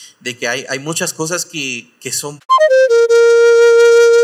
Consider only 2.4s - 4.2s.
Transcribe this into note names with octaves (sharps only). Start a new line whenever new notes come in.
C6
D#5
C5
A#4
A#4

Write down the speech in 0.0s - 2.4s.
de que hay, hay muchas cosas que, que son